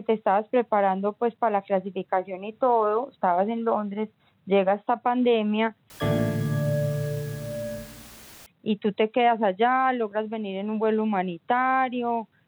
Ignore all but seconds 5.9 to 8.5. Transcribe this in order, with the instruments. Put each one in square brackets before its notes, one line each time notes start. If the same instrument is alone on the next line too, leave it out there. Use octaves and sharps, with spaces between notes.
[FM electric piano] A1 A#2 D3 A3 D5 G#6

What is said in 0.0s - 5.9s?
te estabas preparando pues para la clasificación y todo, estabas en Londres, llega esta pandemia